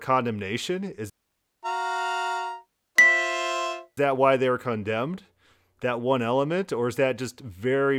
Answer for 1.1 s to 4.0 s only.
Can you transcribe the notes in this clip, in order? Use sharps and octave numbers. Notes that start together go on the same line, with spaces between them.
F#4 F5 A#5
F4 C5 E5 B6